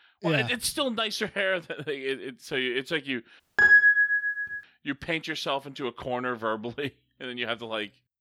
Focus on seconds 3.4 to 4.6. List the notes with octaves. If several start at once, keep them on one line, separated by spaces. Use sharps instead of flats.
G#6